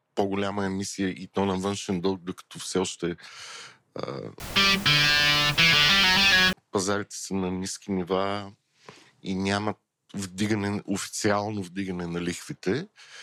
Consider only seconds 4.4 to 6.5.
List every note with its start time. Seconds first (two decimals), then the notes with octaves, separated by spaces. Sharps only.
4.57 G3
4.86 D3
5.59 E3
5.74 D3
5.89 G3
6.04 F#3
6.17 G3
6.32 F#3